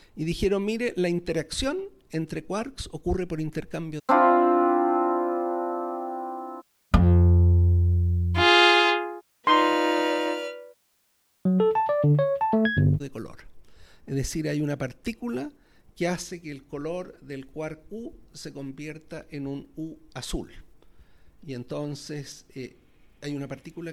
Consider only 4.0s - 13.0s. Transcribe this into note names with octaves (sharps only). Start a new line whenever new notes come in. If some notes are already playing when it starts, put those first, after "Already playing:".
C4 D4 E4 F4
F2
F4 G#4
D#4 F4 B4 D5 C6 F6
F#3
A4
A5
D5
D3
C#5
A5
A3
G#6
G1